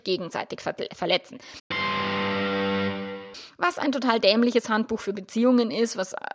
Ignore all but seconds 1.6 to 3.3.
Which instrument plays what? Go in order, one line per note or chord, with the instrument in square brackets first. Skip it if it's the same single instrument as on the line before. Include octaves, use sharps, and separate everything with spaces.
[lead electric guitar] G2 C6